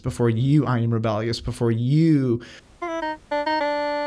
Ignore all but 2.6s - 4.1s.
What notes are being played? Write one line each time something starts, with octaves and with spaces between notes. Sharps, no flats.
F4
E4
D#4
D4
D#4
D4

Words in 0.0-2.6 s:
Before you, I am rebellious. Before you,